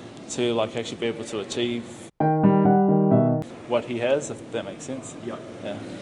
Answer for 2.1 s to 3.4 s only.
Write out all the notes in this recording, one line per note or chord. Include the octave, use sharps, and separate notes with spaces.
D#3 G5
G3
G3 F#5
D#3
B2 E5